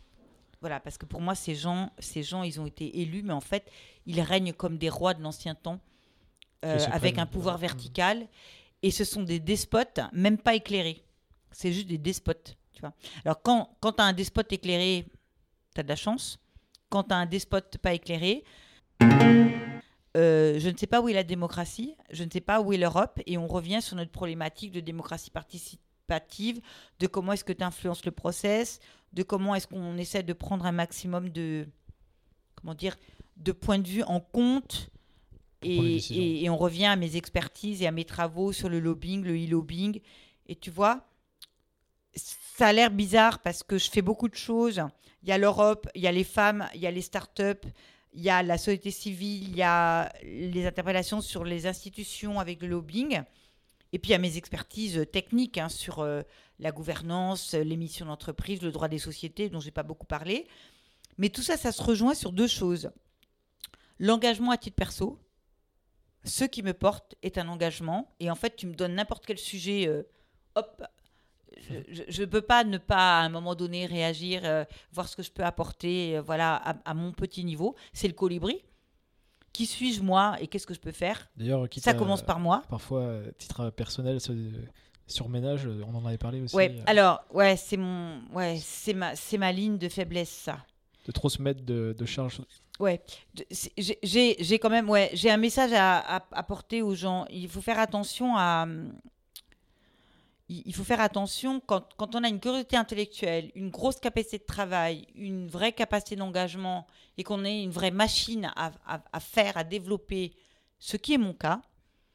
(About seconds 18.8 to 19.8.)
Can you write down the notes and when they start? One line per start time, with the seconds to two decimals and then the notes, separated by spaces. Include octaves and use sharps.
19.01 A#2
19.11 C#3
19.20 A#3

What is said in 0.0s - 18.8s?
voilà, parce que pour moi, ces gens, ces gens, ils ont été élus, mais en fait, ils règnent comme des rois de l'ancien temps, euh, avec un pouvoir vertical. Et ce sont des despotes, même pas éclairés. C'est juste des despotes, tu vois. Alors, quand, quand tu as un despote éclairé, tu as de la chance. Quand tu as un despote pas éclairé,